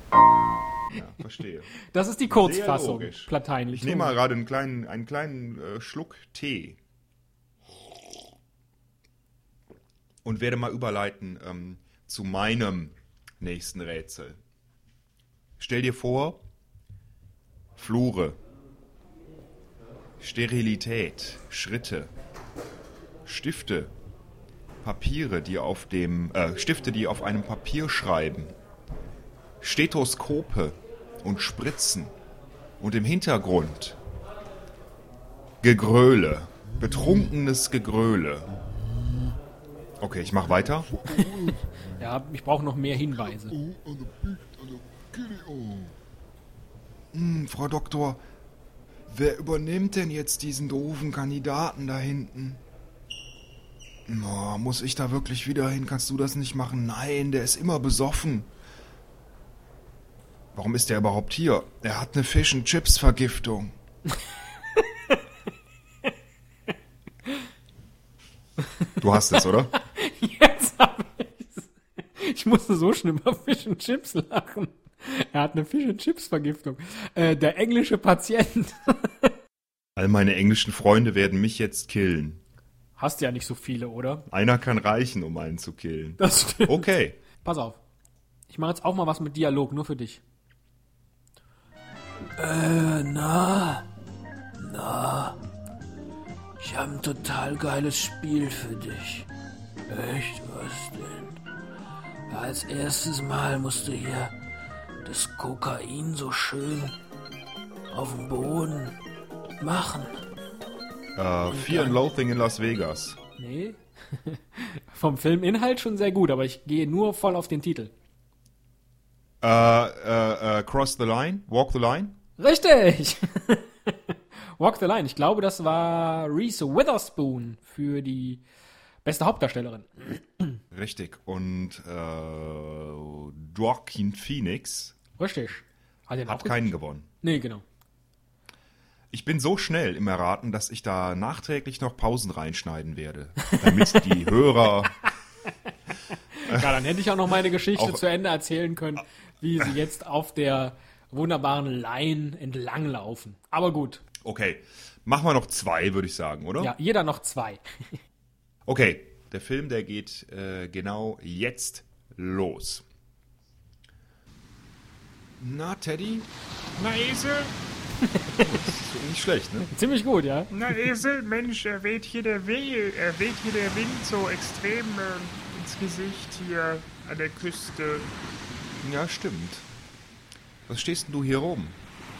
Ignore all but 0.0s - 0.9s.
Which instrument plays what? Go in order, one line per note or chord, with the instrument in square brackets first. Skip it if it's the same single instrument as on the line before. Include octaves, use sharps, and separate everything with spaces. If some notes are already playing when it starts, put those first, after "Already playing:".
[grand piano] A#1 A#5 C6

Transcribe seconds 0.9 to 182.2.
Ja, verstehe. Das ist die Kurzfassung. Platini Ich nehme mal gerade einen kleinen, einen kleinen äh, Schluck Tee. Und werde mal überleiten ähm, zu meinem nächsten Rätsel. Stell dir vor, Flure, Sterilität, Schritte, Stifte, Papiere, die auf dem äh, Stifte, die auf einem Papier schreiben, Stethoskope und Spritzen und im Hintergrund Gegröle, betrunkenes Gegröle. Okay, ich mach weiter. ja, ich brauche noch mehr Hinweise. Hm, Frau Doktor, wer übernimmt denn jetzt diesen doofen Kandidaten da hinten? Oh, muss ich da wirklich wieder hin? Kannst du das nicht machen? Nein, der ist immer besoffen. Warum ist der überhaupt hier? Er hat eine Fish and Chips Vergiftung. Du hast es, oder? Jetzt hab ich's. Ich musste so schlimm über Fish and Chips lachen. Er hat eine Fish and Chips Vergiftung. Äh, der englische Patient. All meine englischen Freunde werden mich jetzt killen. Hast ja nicht so viele, oder? Einer kann reichen, um einen zu killen. Das stimmt. Okay. Pass auf. Ich mache jetzt auch mal was mit Dialog, nur für dich. Äh, na. Na. Ich habe ein total geiles Spiel für dich. Echt? Was denn? Als erstes Mal musst du hier das Kokain so schön auf dem Boden machen. Äh, Fear and Loathing in Las Vegas. Nee. Vom Filminhalt schon sehr gut, aber ich gehe nur voll auf den Titel. Äh, äh, äh, Cross the Line? Walk the Line? Richtig! Walk the Line. Ich glaube, das war Reese Witherspoon für die beste Hauptdarstellerin. Richtig. Und äh, Joaquin Phoenix Richtig. Hat, hat keinen gewonnen. Nee, genau. Ich bin so schnell im Erraten, dass ich da nachträglich noch Pausen reinschneiden werde, damit die Hörer Ja, dann hätte ich auch noch meine Geschichte Auch- zu Ende erzählen können, wie sie jetzt auf der wunderbaren Line entlanglaufen. Aber gut. Okay, machen wir noch zwei, würde ich sagen, oder? Ja, jeder noch zwei. Okay, der Film, der geht äh, genau jetzt los. Na, Teddy? Na Esel, nicht schlecht, ne? Ziemlich gut, ja. na Esel, Mensch, er weht hier der Wehe, er weht hier der Wind so extrem äh, ins Gesicht hier an der Küste. Ja, stimmt. Was stehst denn du hier rum?